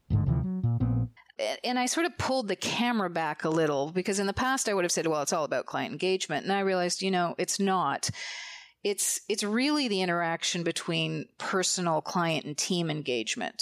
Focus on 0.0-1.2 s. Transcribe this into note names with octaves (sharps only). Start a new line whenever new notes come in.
D1 G1 G#2 D3
D2 C3 E3 F3
F#3
A#2
A#1 A#2 B3 C4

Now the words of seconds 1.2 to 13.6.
And I sort of pulled the camera back a little because in the past I would have said, well, it's all about client engagement. And I realized, you know, it's not it's it's really the interaction between personal client and team engagement.